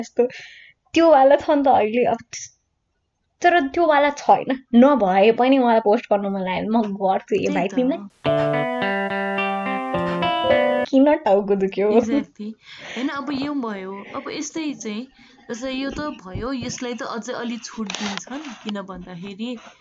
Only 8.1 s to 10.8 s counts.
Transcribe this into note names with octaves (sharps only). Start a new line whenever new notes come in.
D3 E5
B3
G3
G3
G4
C4
F3 D5
E4 F5
C5
B3 D5